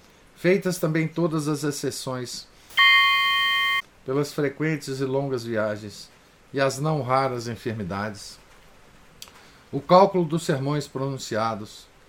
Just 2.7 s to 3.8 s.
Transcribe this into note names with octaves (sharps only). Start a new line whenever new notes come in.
C#6 A#6 C7 G7